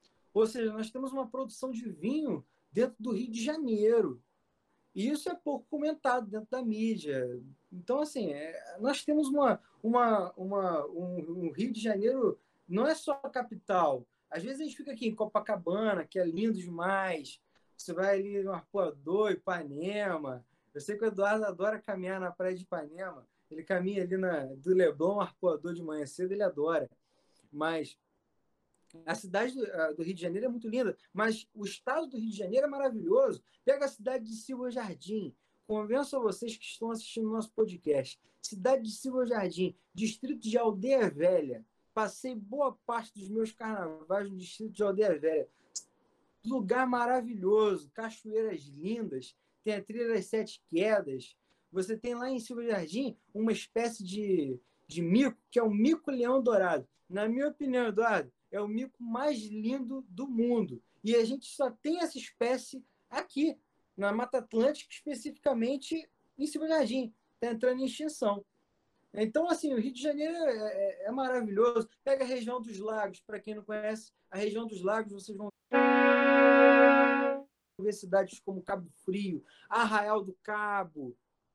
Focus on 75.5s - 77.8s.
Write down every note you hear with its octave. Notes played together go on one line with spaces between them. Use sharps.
B3 C#4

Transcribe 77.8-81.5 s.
ver cidades como Cabo Frio, Arraial do Cabo,